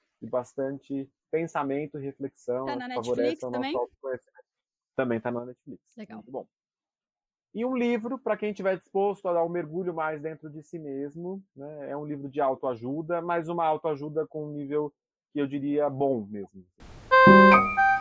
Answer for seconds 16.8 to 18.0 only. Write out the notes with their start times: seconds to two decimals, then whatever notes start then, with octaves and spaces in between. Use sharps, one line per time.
17.12 C5
17.27 G3 F#4
17.52 D#6 C#7 D7
17.77 G5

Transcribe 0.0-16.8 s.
de bastante pensamento e reflexão. Tá na Netflix também? Também está na Netflix. Legal. Muito bom. E um livro para quem estiver disposto a dar um mergulho mais dentro de si mesmo. Né? É um livro de autoajuda, mas uma autoajuda com um nível que eu diria bom mesmo.